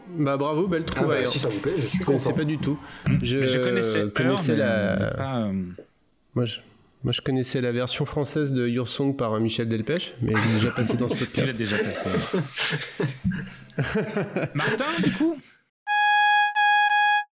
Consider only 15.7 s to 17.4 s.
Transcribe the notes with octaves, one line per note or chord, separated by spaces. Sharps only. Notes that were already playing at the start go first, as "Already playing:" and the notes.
G#5
G#5
G#5